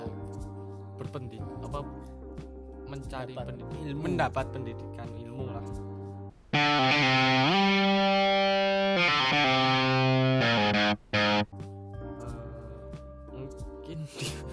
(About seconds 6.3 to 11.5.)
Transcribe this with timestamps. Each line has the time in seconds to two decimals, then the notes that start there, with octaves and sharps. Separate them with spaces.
6.54 D3
6.79 C3
6.91 D3
7.02 C3
7.52 G3
8.96 F3
9.08 D3
9.20 C3
9.32 D3
9.44 C3
10.41 A#2
10.57 G#2
10.74 G#2
11.14 G#2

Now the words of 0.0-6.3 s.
untuk berpendidik apa mencari Dapat pendidikan ilmu. mendapat pendidikan ilmu lah